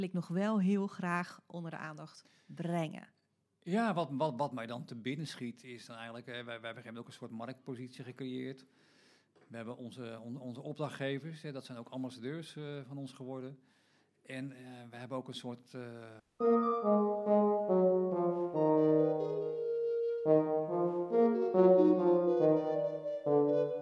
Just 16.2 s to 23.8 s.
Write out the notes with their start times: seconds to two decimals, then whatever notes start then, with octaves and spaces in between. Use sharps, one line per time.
16.40 A#3 D#6
16.62 D6
16.83 G#3
17.26 G#3
17.69 F#3
18.12 F3
18.54 D#3 A#5
18.76 D5
18.97 B4
19.19 G#4
19.40 A#4
20.25 D#3
20.69 F3
21.11 A#3 G#4
21.34 F#4
21.54 F#3 F4
21.76 D#4
21.97 F3 F4
22.26 B4
22.40 D#3
22.54 D5
22.83 D5
23.04 D5
23.25 D3 B4
23.47 B4